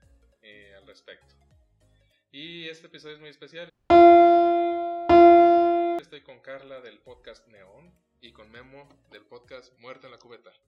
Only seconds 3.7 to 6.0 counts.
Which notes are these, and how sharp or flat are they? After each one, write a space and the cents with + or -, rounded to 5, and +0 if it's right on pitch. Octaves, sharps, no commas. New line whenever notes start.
F4 -30
F4 -30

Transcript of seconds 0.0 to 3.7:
eh, al respecto. Y este episodio es muy especial.